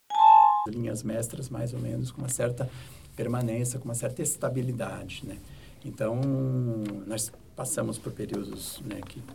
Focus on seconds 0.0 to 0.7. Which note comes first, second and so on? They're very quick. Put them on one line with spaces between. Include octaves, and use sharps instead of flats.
G#5 A5 C6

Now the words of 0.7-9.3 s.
linhas mestras mais ou menos com uma certa permanência, com uma certa estabilidade, né? Então, nós passamos por períodos né, que